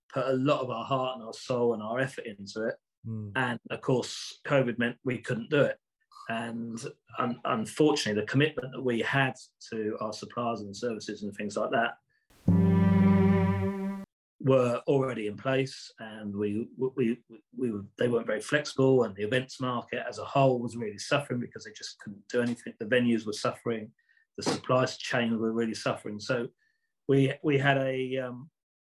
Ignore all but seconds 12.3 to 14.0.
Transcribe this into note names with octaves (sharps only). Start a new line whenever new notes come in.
G2 F3 G3 C#4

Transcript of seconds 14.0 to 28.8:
were already in place, and we we we, we were, they weren't very flexible, and the events market as a whole was really suffering because they just couldn't do anything. The venues were suffering, the supply chain were really suffering. So we we had a um,